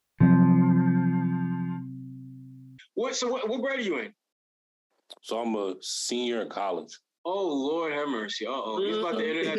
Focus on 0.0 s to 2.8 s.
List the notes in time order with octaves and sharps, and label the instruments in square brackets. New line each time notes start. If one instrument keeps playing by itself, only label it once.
[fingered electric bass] C3 F#3 C4 [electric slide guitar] F3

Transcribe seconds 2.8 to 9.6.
What? So what, what grade are you in? So I'm a senior in college. Oh Lord, have mercy! Uh oh, he's about to enter that.